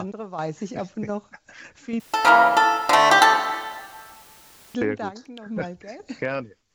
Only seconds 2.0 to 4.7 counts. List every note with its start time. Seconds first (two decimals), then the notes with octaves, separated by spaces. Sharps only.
2.14 A4
2.25 C#3 E3 A#3 A#4
2.57 A4
2.89 D3 A3
3.11 G4
3.22 A4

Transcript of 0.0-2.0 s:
andere weiß ich aber noch. Vielen